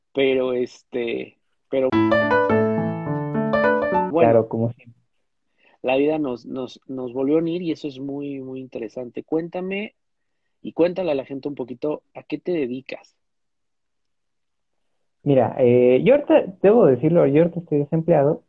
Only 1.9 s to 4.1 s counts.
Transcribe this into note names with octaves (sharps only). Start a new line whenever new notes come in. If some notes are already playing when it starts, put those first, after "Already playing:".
A2 E4
D5
D4
B4
A2 A4
E3
D3
A3
D5
D4 B4
D5
F#3 A5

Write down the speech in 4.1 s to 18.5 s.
bueno. Claro, como siempre la vida nos, nos, nos volvió a unir y eso es muy, muy interesante. Cuéntame y cuéntale a la gente un poquito a qué te dedicas. Mira, eh, yo ahorita, debo decirlo, yo ahorita estoy desempleado,